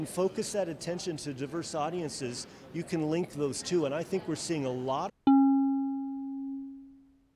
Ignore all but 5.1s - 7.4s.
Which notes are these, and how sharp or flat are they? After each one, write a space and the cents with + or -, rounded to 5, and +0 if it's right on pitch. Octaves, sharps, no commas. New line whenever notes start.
C#4 -30